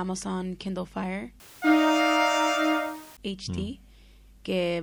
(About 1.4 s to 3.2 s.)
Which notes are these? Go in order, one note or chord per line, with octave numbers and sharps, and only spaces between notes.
D#4 D5 E5 F5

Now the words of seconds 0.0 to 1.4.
Amazon Kindle Fire